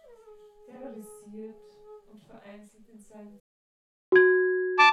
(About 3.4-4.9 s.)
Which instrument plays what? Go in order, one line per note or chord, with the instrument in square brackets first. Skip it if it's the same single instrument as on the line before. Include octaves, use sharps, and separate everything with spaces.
[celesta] F#4 G#6
[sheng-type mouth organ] A5 D6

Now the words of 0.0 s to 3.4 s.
Terrorisiert und vereinzelt in seinem